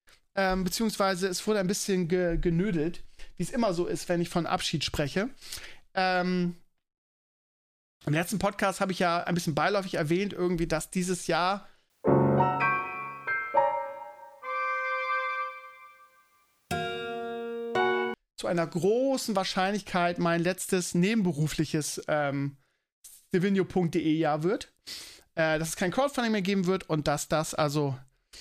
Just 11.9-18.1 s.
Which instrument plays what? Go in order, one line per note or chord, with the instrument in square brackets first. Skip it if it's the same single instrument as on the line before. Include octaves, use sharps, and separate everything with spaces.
[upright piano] F#1 C#2 F#4 A4 C5
F#5 A#5 E6
C#6 G6 B6 D7 D#7
E6 G6 C7
C#5 D5 G#5 A#5
[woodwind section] C5 C6 D6
[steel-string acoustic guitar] A#3 [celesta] F#4 F5 F6
[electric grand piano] F#4 [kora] F#5 [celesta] G#5 B5